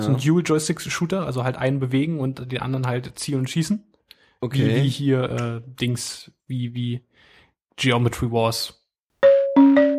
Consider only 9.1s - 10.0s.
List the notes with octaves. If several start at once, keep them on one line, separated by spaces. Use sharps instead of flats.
C#5
C#4
D5